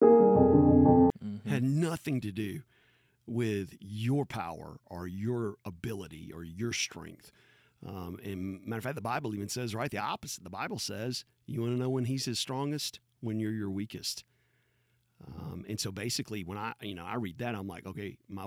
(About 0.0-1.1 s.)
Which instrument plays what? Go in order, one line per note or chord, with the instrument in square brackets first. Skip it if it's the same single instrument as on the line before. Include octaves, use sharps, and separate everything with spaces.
[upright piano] A#3 G#4
G3
F2
D3
F2
F2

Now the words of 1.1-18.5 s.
Had nothing to do with your power or your ability or your strength. Um, and matter of fact, the Bible even says right the opposite. The Bible says you want to know when He's His strongest when you're your weakest. Um, and so basically, when I you know I read that, I'm like, okay, my